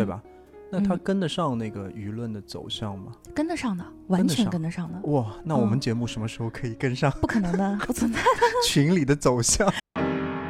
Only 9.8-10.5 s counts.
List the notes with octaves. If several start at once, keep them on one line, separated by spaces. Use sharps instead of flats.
F1 E2 C3 D#3 G3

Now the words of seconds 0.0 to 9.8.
吧？那它嗯跟得上那个舆论的走向吗？跟得上的，完全跟得上的，哇，那我们嗯节目什么时候可以跟上不可能的， 不存在的，群里的走向？